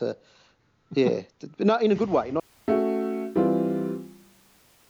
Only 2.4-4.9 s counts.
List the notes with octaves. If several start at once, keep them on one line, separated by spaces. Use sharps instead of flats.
A3 C#4 F#4
E3 G3 C4 F4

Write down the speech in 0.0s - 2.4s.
to, yeah, th- but not in a good way, not